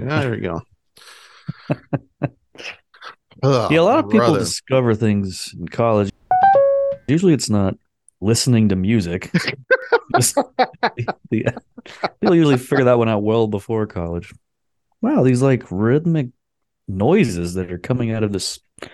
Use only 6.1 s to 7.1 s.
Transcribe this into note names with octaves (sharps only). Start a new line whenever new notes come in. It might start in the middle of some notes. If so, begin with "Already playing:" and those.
F#5
G5
C#5